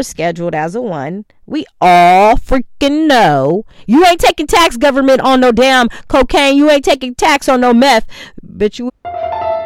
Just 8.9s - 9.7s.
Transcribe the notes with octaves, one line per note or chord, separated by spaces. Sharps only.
F5
E5
F5
A5
E5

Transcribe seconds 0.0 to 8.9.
scheduled as a one, we all freaking know you ain't taking tax government on no damn cocaine. You ain't taking tax on no meth, but you